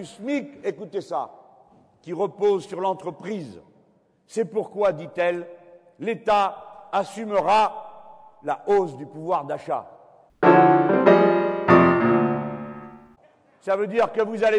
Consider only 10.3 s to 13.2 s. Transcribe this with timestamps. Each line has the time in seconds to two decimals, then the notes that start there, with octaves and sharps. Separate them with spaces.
10.43 D3 F3 E4 F#4 A4 C#5
10.89 G3 C4
11.06 F3 G3 G#4 D#5
11.68 F2 C3 F3 D5 C#6 D#6
12.00 D2 A#2